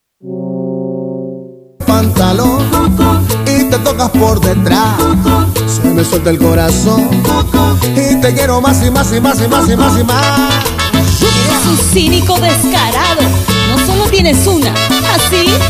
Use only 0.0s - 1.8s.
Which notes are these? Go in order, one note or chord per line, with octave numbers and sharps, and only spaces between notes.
C3 F#3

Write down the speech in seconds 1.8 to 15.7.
pantalón y te tocas por detrás. Se me suelta el corazón y te quiero más y más y más y más y más y más. Eres un cínico descarado. No solo tienes una, así